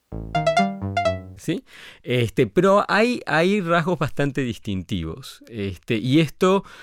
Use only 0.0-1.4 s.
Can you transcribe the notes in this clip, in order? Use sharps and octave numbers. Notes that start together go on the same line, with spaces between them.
A1
D#3 F5
E5
G3 F5
G2
F5
F#2 E5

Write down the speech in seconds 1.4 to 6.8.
¿sí? Este, pero hay, hay rasgos bastante distintivos. Este, y esto